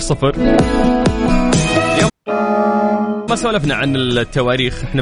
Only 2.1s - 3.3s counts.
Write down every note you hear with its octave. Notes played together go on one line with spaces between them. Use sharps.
A2 G#3 D4 F4 D#5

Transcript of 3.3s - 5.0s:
ما سولفنا عن التواريخ إحنا